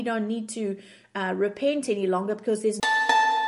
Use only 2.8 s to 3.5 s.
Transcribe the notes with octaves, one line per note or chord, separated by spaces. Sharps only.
A5
A5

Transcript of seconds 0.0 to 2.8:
don't need to uh, repent any longer because there's